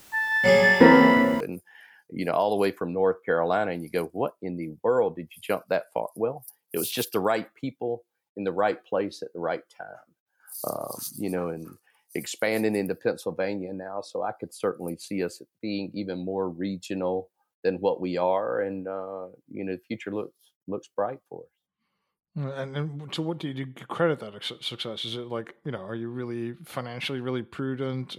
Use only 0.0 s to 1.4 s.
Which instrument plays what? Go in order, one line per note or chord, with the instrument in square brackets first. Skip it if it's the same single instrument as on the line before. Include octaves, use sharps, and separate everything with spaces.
[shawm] A5
[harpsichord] F#3 G3 G#4
[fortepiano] E3 A#3 C4 [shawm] B5